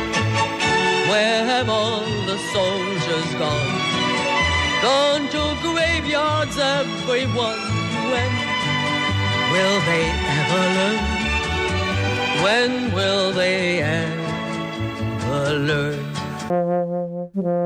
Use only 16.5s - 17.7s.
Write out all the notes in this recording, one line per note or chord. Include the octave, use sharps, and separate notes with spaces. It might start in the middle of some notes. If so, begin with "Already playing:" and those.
Already playing: F3
G3
F3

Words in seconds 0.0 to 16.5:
Where have all the soldiers gone? Gone to graveyards, everyone. When will they ever learn? When will they ever learn?